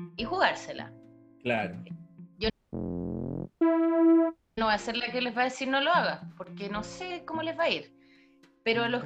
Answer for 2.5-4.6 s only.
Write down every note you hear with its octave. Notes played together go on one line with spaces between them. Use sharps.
F1
E4